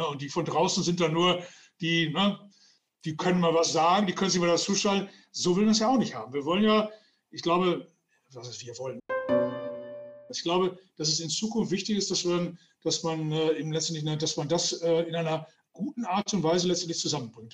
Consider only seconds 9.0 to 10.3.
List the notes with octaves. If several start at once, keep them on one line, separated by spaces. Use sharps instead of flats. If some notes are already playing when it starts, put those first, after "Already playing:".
C5
B2 D5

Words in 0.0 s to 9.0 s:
Ja? Und die von draußen sind dann nur die, ne, die können mal was sagen, die können sich mal dazu schalten. So will man es ja auch nicht haben. Wir wollen ja, ich glaube, was wir wollen.